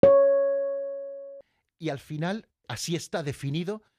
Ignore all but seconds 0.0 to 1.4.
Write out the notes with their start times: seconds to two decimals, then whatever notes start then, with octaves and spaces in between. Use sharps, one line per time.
0.03 C#5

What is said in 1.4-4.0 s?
Y al final así está definido,